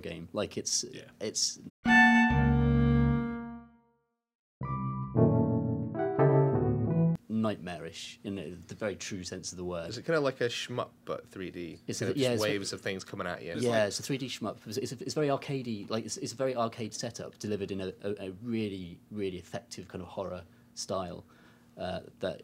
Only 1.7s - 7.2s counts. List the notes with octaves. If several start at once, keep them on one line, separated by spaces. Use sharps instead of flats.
A#3 F#5 A5
C#2 A#3
C2 B5 D6
F#2 A#2 D#3 A3 C#4
E4 G4 F#5
C#3 E4 G4 A4 D#5
D2 A2 B3 F#4
E3 B4